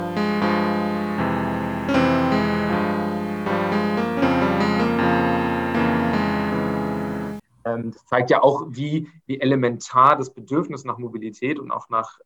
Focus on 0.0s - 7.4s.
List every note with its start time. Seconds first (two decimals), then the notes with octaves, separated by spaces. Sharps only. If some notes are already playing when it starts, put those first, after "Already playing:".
Already playing: G2 F3
0.17 G#3
0.41 G2 F3 G#3
1.18 F2 C3 E3
1.89 C#4
1.94 F2 C3 E3 C4
2.32 G#3
2.70 G2 F3
3.46 G2 F3 G3
3.72 G#3
3.97 A#3
4.17 C#4
4.22 F2 C#3 F3 C4
4.41 G3
4.60 G#3
4.80 A#3
4.98 F2 C#3 F3
5.74 F2 C#3 E3 A#3
6.13 G#3
6.51 F2 C#3 E3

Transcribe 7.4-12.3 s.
Ähm, das zeigt ja auch, wie, wie elementar das Bedürfnis nach Mobilität und auch nach,